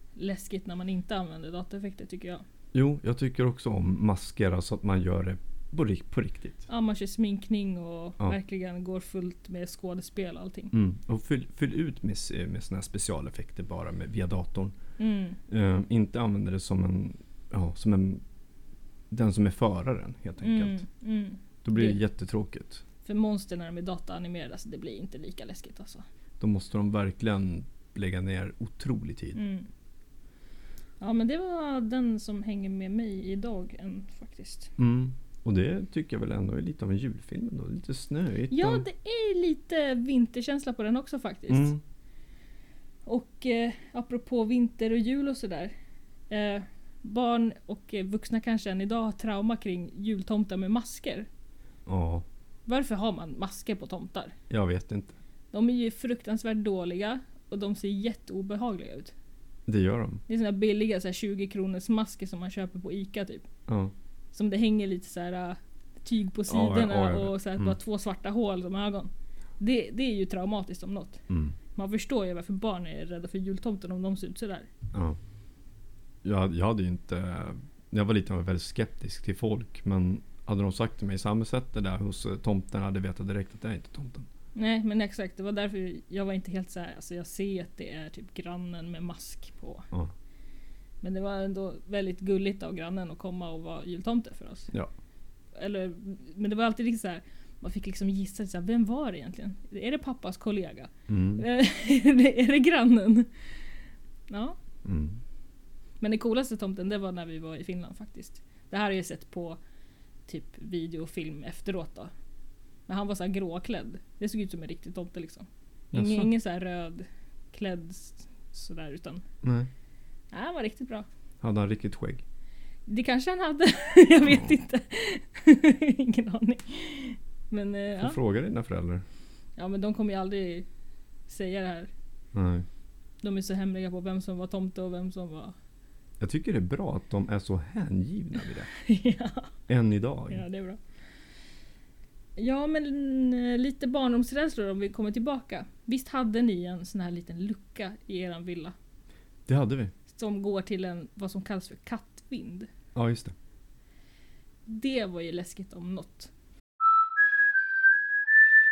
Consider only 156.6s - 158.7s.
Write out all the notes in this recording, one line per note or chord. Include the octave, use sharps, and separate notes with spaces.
E6
G#6
G#6
G6
G#6
A6